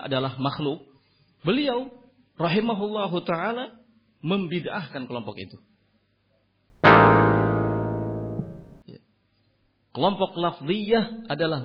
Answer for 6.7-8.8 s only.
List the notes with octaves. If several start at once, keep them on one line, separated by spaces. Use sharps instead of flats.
A1 G#3 A#3 D#4 G4 A4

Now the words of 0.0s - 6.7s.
adalah makhluk, beliau rahimahullahu taala membid'ahkan kelompok itu.